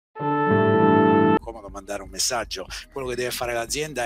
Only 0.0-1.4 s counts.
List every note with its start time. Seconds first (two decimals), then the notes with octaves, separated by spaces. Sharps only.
0.19 D3 D4 A4
0.47 G3
0.50 A2 A3
0.73 E3
0.82 G2 G3
1.14 E3